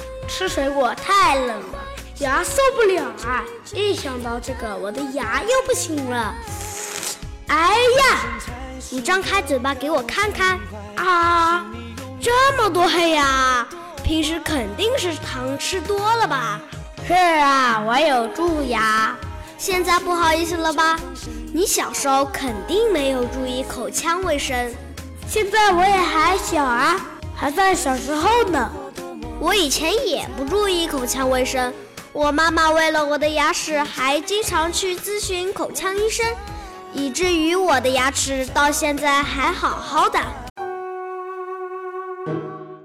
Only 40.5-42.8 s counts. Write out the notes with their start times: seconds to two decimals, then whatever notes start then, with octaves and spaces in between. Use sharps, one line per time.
40.57 F#4 G5
42.26 D#3 G#3 E4